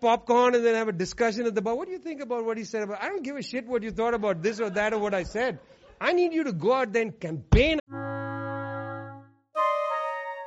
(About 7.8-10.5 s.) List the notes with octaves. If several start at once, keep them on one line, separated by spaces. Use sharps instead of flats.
A2 C#4
D5 D#5 C6
C#5 A#5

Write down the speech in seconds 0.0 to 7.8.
popcorn and then have a discussion at the bar. What do you think about what he said about? I don't give a shit what you thought about this or that or what I said. I need you to go out there and campaign